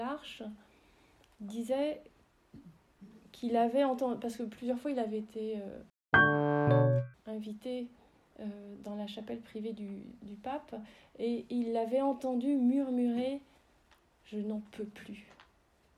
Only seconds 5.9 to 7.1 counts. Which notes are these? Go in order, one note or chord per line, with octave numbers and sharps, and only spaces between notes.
D3 C#6 G6
B2 C#5